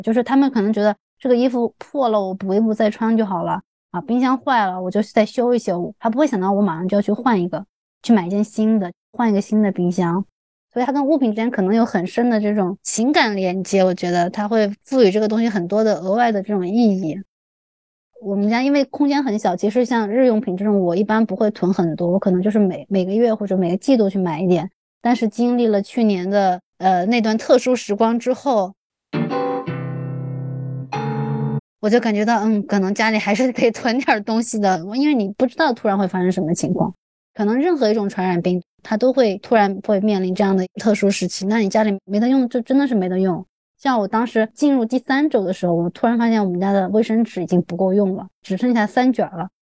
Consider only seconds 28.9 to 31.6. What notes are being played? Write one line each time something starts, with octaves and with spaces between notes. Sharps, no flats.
D3 D#3 F3 G3 A3 A#3
C#4 F#4 G4 B4 C5
C3 E3
D2 G2 C#3 A4 A#4 G#5